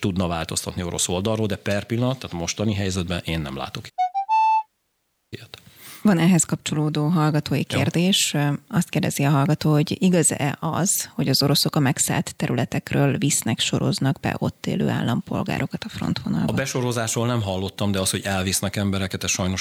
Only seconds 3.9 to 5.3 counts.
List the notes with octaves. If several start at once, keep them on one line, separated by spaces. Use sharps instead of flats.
F#5
G5
A5